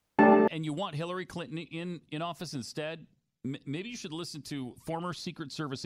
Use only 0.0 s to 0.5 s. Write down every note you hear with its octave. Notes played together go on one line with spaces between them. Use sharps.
A3 D4 G4 A5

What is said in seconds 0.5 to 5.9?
and you want Hillary Clinton in, in office instead? M- maybe you should listen to former Secret Service